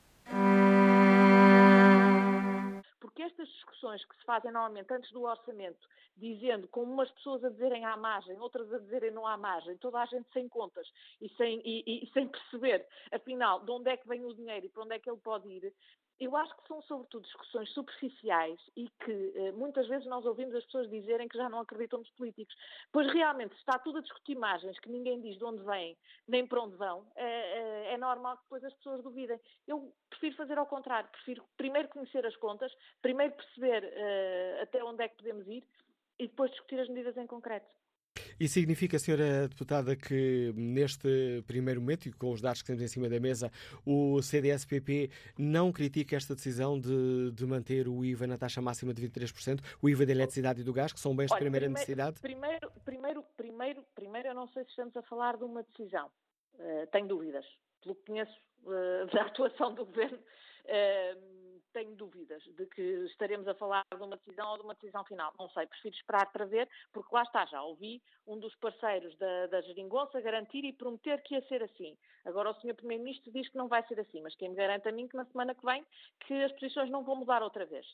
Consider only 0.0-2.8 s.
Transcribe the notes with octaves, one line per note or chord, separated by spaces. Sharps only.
G3 B3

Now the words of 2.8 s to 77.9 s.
Porque estas discussões que se fazem normalmente antes do orçamento, dizendo com umas pessoas a dizerem há margem, outras a dizerem não há margem, toda a gente sem contas e sem, e, e sem perceber, afinal, de onde é que vem o dinheiro e para onde é que ele pode ir, eu acho que são, sobretudo, discussões superficiais e que eh, muitas vezes nós ouvimos as pessoas dizerem que já não acreditam nos políticos. Pois realmente, se está tudo a discutir imagens que ninguém diz de onde vêm nem para onde vão, é, é normal que depois as pessoas duvidem. Eu prefiro fazer ao contrário, prefiro primeiro conhecer as contas, primeiro perceber uh, até onde é que podemos ir e depois discutir as medidas em concreto. E significa, senhora deputada, que neste primeiro momento, e com os dados que temos em cima da mesa, o CDS-PP não critica esta decisão de, de, manter o IVA na taxa máxima de 23%, o IVA da eletricidade e do gás, que são bens Olha, de primeira primeiro, necessidade? Primeiro, primeiro, primeiro, primeiro, eu não sei se estamos a falar de uma decisão. Uh, tenho dúvidas. Pelo que conheço uh, da atuação do Governo, uh, tenho dúvidas de que estaremos a falar de uma decisão ou de uma decisão final. Não sei, prefiro esperar para ver, porque lá está, já ouvi um dos parceiros da, da Geringonça garantir e prometer que ia ser assim. Agora o Sr. Primeiro-Ministro diz que não vai ser assim, mas quem me garante a mim que na semana que vem que as posições não vão mudar outra vez.